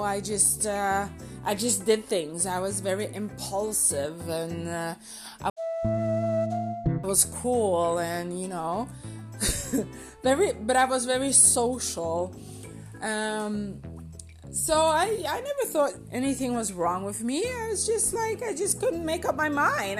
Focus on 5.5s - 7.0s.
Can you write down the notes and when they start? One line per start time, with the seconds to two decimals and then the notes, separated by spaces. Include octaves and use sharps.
5.57 E5
5.84 A2
6.50 F5
6.86 C3 E3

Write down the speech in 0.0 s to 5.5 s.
I just. Uh, I just did things. I was very impulsive and uh, I